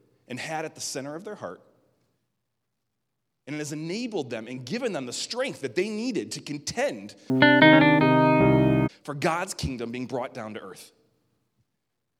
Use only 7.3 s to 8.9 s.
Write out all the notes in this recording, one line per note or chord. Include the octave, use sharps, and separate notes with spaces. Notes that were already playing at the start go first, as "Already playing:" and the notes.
Already playing: C3
D4
D#3 D#4
C#4
D4
C3 D#4
C2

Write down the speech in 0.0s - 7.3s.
and had at the center of their heart. And it has enabled them and given them the strength that they needed to contend